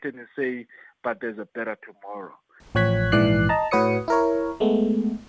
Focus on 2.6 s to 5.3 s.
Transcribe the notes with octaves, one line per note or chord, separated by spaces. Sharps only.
A1 F3 C#5 F#6 G#6 B6
A#1 G#2 E3 D5 F#6 C7
D#5 A5 A#5
A2 F#4 B4 C#5 D#6 C#7
E4 A#4 C#5
G#3 A3 B3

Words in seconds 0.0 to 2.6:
and you say, but there's a better tomorrow.